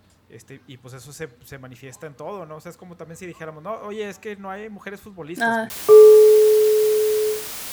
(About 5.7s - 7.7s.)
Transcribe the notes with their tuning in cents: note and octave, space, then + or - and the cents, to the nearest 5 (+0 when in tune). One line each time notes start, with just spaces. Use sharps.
A4 -45